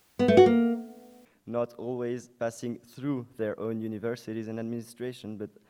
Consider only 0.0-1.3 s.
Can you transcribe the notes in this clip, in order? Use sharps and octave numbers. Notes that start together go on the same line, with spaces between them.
B3
A3
F#4
A#3